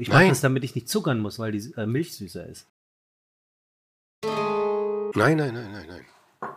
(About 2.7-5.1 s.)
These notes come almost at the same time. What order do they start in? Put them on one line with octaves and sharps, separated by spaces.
A3 D#4 G#4 G#3